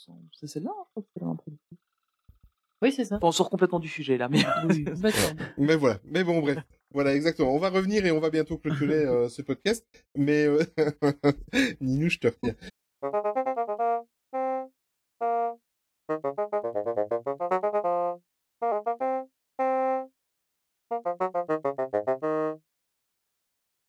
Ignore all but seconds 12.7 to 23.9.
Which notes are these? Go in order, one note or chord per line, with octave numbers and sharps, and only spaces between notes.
C#3
G#3
G#3
C4
C4
A#3
G#3
A#3
C4
A#3
D#3
C#3
G#3
G#3
A#2
G#2
A#2
G#2
A#2
C#3
F3
F#3
G#3
G#3
F3
A#3
G#3
A#3
C4
C4
A#3
F3
F#3
F3
D#3
C#3
C3
G#2
C3
D#3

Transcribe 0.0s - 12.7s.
C'est celle-là, hein, crois que c'est la même productrice. Oui, c'est ça. On sort complètement du sujet, là, mais. Oui. Mais voilà. Mais bon, bref. Voilà, exactement. On va revenir et on va bientôt clôturer euh, ce podcast. Mais euh... Ninou, je te retiens.